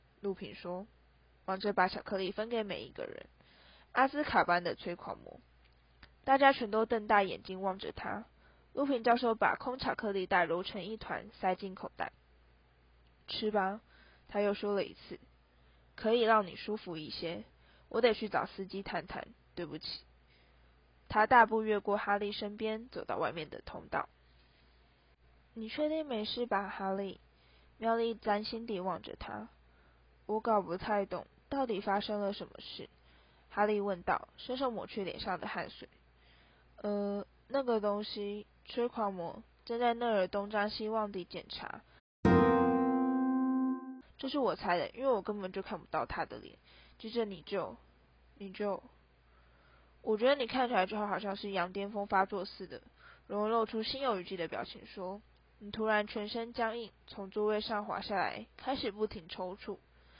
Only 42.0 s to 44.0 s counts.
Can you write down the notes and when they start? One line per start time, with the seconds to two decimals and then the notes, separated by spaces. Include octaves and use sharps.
42.25 B3 C4 F4 A#4